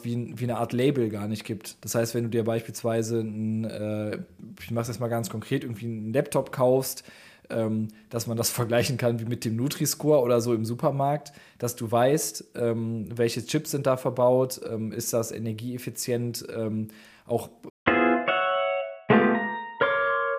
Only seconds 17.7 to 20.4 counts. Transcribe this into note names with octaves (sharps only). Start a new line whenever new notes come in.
B3 E4 F4 G#4 C5
C#5 E5 F#5
G#3 A3 B3 F4 G4
A#5
A#4 C#5 C6 D6